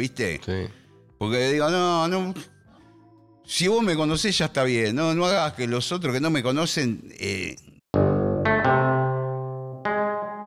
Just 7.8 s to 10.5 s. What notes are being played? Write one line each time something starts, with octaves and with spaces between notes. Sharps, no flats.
G1
A3
C3
G#3